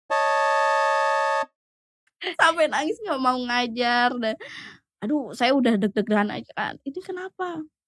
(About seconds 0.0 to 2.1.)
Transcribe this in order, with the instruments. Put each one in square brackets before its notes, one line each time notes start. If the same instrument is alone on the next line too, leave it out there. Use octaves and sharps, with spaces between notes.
[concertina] C#5 D#5 A5